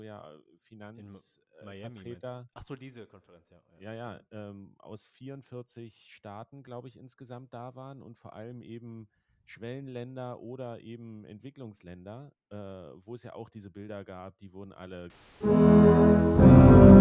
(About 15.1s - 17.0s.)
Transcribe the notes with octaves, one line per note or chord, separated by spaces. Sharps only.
E2 E3 G#3
G1 F2 C3 G3